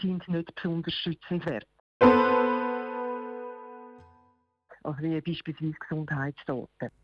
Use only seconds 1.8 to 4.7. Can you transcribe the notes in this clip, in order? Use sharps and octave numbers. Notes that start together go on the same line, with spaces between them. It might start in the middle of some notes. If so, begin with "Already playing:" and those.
B3 A4 B4 C5